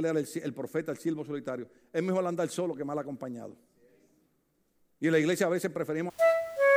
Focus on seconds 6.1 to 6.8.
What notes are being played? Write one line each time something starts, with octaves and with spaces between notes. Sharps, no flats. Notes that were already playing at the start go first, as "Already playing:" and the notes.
E5
C#5